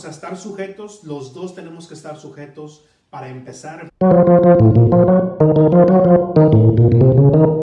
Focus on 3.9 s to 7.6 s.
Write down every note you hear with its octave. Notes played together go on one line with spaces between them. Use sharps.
F#3
F3
F3
F3
A2
A#2
F3
F#3
D#3
D#3
F3
F#3
F3
D#3
A2
A#2
A#2
C3
C#3
D#3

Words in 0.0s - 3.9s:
sea, estar sujetos, los dos tenemos que estar sujetos para empezar